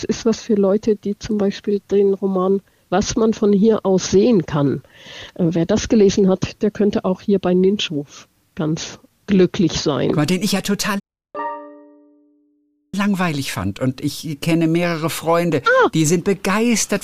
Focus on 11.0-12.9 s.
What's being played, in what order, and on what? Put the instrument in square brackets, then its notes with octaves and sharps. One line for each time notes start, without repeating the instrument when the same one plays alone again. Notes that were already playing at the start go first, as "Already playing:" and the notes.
[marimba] D4 G#4 [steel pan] D5 A#5